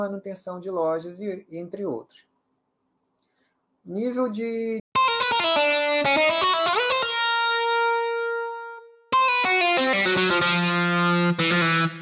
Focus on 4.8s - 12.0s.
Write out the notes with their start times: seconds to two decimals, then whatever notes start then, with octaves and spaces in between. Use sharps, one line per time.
4.96 C5
5.08 A#4
5.20 B4
5.32 A#4
5.40 F4
5.44 E4
5.56 D4
6.05 C#4
6.17 D#4
6.29 E4
6.41 F#4
6.54 E4
6.66 F4
6.78 B4
6.90 C5
7.02 A#4
9.13 C5
9.28 B4
9.45 F#4
9.61 F4
9.77 C4
9.93 G3
10.06 F#3
10.17 F#3
10.31 F3
10.42 F3
11.39 E3
11.50 F3
11.61 E3